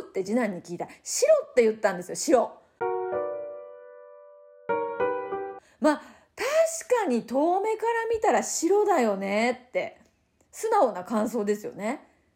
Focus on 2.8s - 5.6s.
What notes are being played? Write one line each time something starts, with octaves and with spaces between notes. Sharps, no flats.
F#4 A#4
B4 D5
A#4 C#5
G4 B4
G4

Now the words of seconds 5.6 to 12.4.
まあ、確かに遠目から見たら白だよねって。素直な感想ですよね。